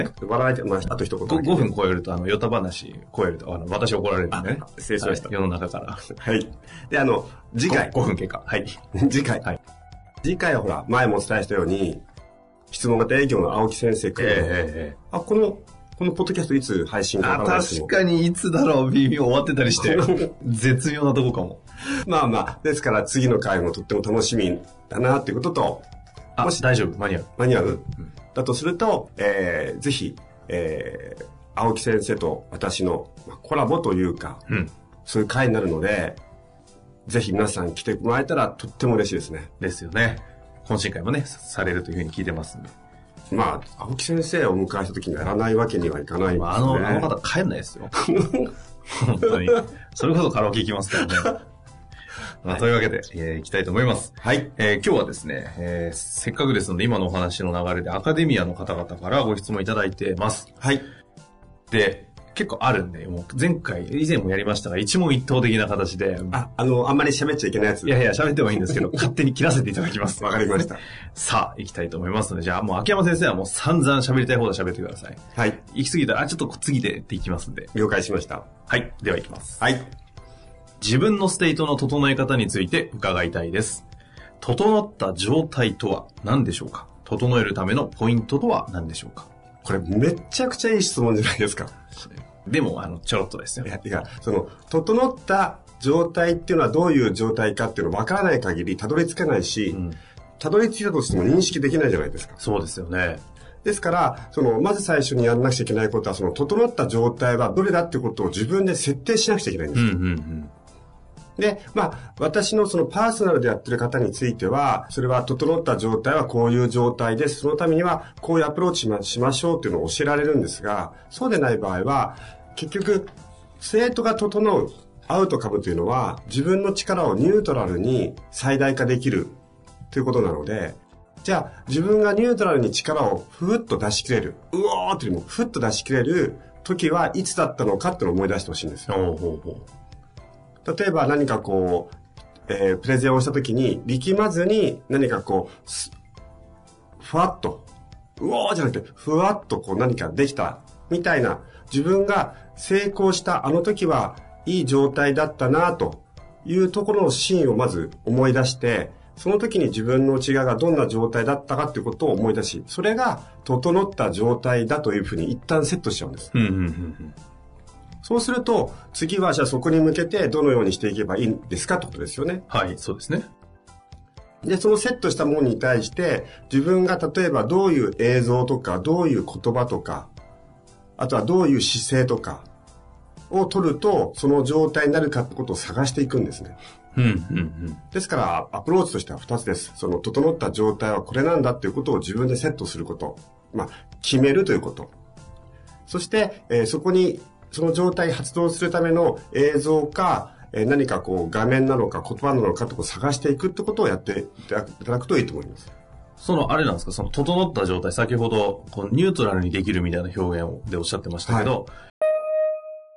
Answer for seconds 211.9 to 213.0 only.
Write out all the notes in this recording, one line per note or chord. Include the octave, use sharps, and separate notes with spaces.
D#5